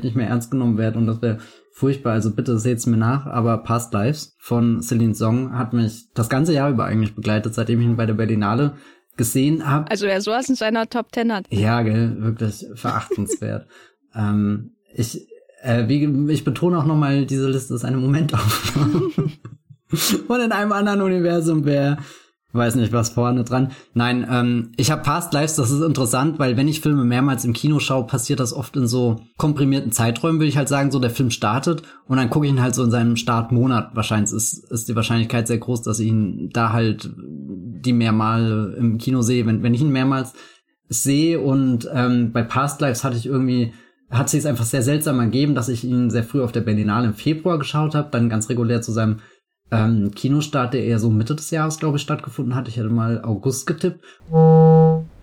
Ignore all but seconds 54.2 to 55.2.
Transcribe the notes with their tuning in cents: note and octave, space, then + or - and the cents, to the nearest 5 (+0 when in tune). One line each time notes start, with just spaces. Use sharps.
E3 -45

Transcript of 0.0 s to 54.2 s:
nicht mehr ernst genommen werde und das wäre furchtbar, also bitte seht's mir nach, aber Past Lives von Celine Song hat mich das ganze Jahr über eigentlich begleitet, seitdem ich ihn bei der Berlinale gesehen habe. Also er sowas in seiner Top Ten hat. Ja, gell, wirklich verachtenswert. ähm, ich, äh, wie, ich betone auch nochmal, diese Liste ist eine Momentaufnahme. Und in einem anderen Universum wäre weiß nicht, was vorne dran. Nein, ähm, ich habe Past Lives, das ist interessant, weil wenn ich Filme mehrmals im Kino schaue, passiert das oft in so komprimierten Zeiträumen, würde ich halt sagen, so der Film startet und dann gucke ich ihn halt so in seinem Startmonat. Wahrscheinlich ist, ist die Wahrscheinlichkeit sehr groß, dass ich ihn da halt die mehrmal im Kino sehe, wenn, wenn ich ihn mehrmals sehe und ähm, bei Past Lives hatte ich irgendwie hat sich es einfach sehr seltsam ergeben, dass ich ihn sehr früh auf der Berlinale im Februar geschaut habe, dann ganz regulär zu seinem ähm, Kinostart, der eher so Mitte des Jahres, glaube ich, stattgefunden hat. Ich hätte mal August getippt.